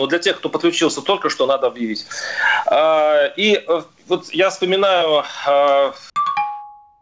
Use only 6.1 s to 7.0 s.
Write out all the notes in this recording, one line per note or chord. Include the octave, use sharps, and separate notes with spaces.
D6
C#6
G#5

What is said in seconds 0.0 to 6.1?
Но для тех, кто подключился только что, надо объявить. А, и э, вот я вспоминаю а,